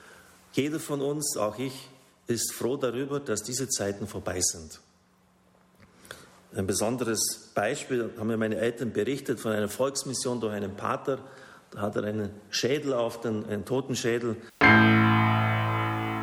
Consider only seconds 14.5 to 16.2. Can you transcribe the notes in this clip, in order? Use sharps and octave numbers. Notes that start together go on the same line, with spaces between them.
A1 A2 G6 C7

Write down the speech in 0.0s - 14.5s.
Jeder von uns, auch ich, ist froh darüber, dass diese Zeiten vorbei sind. Ein besonderes Beispiel haben mir meine Eltern berichtet von einer Volksmission durch einen Pater. Da hat er einen Schädel auf den, einen Totenschädel